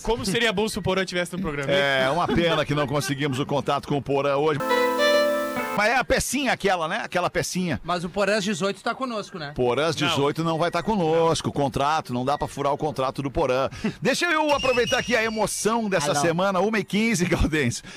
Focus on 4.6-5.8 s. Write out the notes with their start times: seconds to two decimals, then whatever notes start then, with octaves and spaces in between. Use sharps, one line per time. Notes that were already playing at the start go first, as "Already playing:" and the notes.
Already playing: A3 C4 E4 A4 C5
4.70 B4
4.99 D5
5.56 B3 D4 A4 C5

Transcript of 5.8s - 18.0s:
Mas é a pecinha aquela, né? Aquela pecinha. Mas o Porã 18 tá conosco, né? Porã às 18 não, vai estar conosco. Contrato, não dá pra furar o contrato do Porã. Deixa eu aproveitar aqui a emoção dessa Ah, não. semana, 1h15, Galdense.